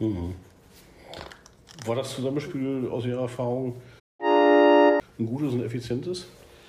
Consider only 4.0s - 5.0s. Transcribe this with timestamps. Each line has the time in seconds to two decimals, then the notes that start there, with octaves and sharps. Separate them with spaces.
4.22 D4 F4 G#4 A#5